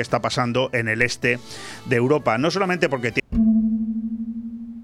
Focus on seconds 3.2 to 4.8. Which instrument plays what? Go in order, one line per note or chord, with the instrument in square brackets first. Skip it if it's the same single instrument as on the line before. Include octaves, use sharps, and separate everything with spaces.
[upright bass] A3 A#3